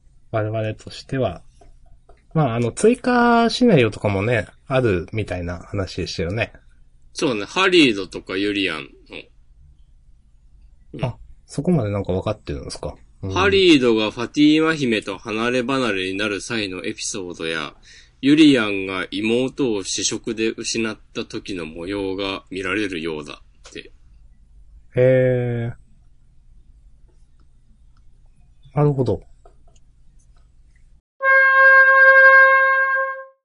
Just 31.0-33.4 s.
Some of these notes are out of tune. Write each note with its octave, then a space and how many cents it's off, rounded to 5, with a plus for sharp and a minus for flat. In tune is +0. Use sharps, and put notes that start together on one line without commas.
C5 +40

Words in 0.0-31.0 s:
我々としては、まあ、あの、追加シナリオとかもね、あるみたいな話でしたよね。そうね、ハリードとかユリアンの。あ、そこまでなんか分かってるんですか、うんハリードがファティーマ姫と離れ離れになる際のエピソードや、ユリアンが妹を試食で失った時の模様が見られるようだって。へー。なるほど。